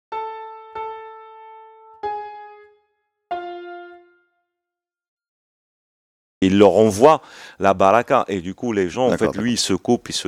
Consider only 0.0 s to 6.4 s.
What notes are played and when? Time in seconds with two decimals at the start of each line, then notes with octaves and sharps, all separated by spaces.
0.12 A4 A5
0.75 A4 A5
2.03 G#4 G#5
3.31 F4 F5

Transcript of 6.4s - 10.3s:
Et il leur envoie la baraka, et du coup les gens, en fait, lui, il se coupe, il se